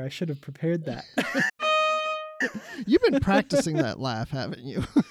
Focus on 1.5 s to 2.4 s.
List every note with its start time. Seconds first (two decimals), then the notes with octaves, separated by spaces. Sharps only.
1.61 D#5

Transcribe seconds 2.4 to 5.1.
You've been practicing that laugh, haven't you?